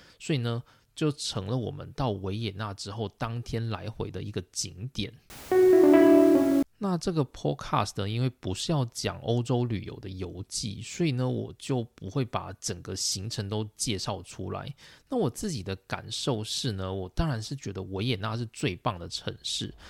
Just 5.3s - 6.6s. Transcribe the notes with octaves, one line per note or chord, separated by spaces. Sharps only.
F#4
E4
D4
E4
C#4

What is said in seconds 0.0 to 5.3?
所以呢就成了我们到维也纳之后当天来回的一个景点。